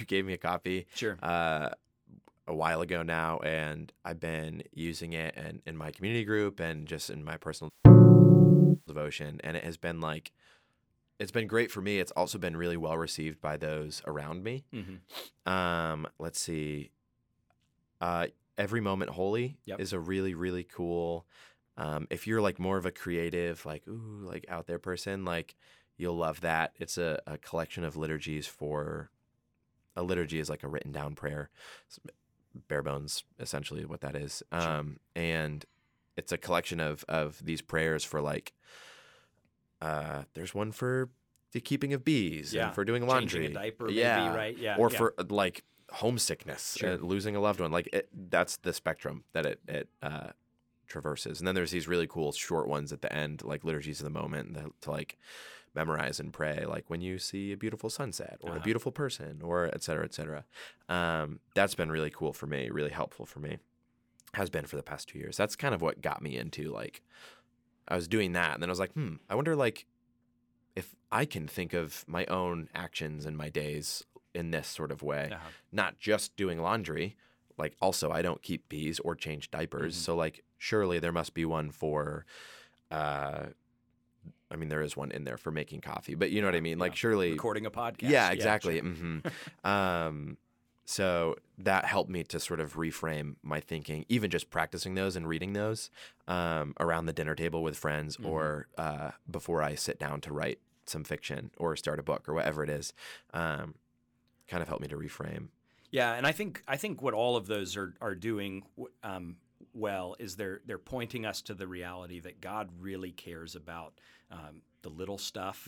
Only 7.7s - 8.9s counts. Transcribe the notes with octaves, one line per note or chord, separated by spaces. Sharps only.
A#2 D3 F3 F#3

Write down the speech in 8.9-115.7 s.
devotion, and it has been like. It's been great for me. It's also been really well received by those around me. hmm Um, let's see. Uh, Every Moment Holy Yep. is a really, really cool. Um, if you're like more of a creative, like ooh, like out there person, like you'll love that. It's a, a collection of liturgies for. A liturgy is like a written down prayer, bare bones, essentially what that is. Sure. Um, and it's a collection of of these prayers for like. Uh, there's one for the keeping of bees Yeah. and for doing laundry. diaper, maybe, yeah, right? Yeah. or yeah. for like homesickness, Sure. uh, losing a loved one. Like it, that's the spectrum that it it uh, traverses. And then there's these really cool short ones at the end, like liturgies of the moment, that, to like memorize and pray, like when you see a beautiful sunset or a Uh-huh. beautiful person, or et cetera, et cetera. Um, that's been really cool for me, really helpful for me. Has been for the past two years. That's kind of what got me into like I was doing that, and then I was like, hmm, I wonder like if I can think of my own actions and my days in this sort of way, Uh-huh. not just doing laundry. Like also, I don't keep bees or change diapers, Mhm. so like surely there must be one for. Uh, I mean, there is one in there for making coffee, but you know what I mean. Like surely, recording a podcast. yeah, exactly. sure. hmm um, so that helped me to sort of reframe my thinking, even just practicing those and reading those um, around the dinner table with friends Mhm. or uh, before I sit down to write some fiction or start a book or whatever it is. Um, kind of helped me to reframe. Yeah, and I think I think what all of those are are doing um, well is they're they're pointing us to the reality that God really cares about um, the little stuff